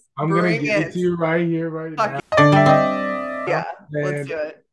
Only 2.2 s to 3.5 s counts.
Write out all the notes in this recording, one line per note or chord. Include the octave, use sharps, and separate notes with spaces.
D#5
D3 D5
G3 E5
C4 D#5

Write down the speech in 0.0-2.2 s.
I'm gonna give it. it. to you right here, right Fuck now.